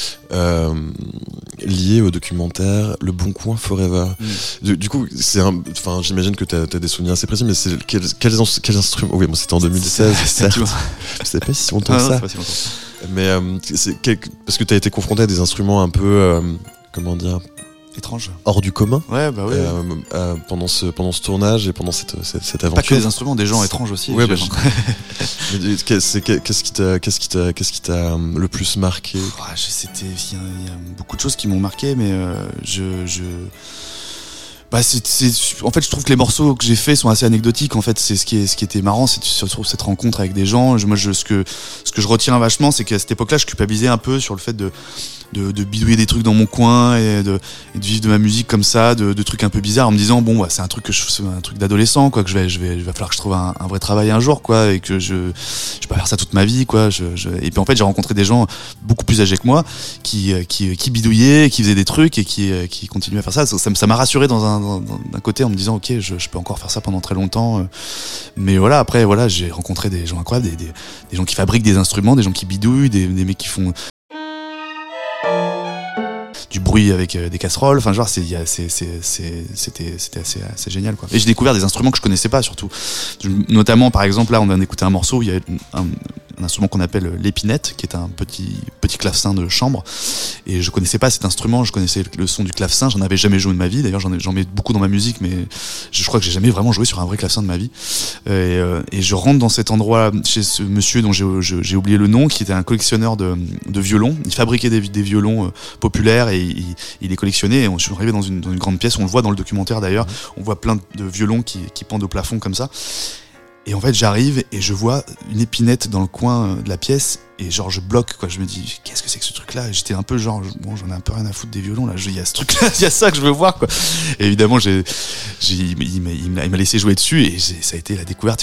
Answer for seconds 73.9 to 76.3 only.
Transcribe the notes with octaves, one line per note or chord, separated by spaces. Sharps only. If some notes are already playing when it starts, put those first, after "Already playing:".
D#4
A#5 D#6
C5 D#5 E5 A5 B5
F3 A#4 D5 G#5 A5
F#5 G#5
A3 C5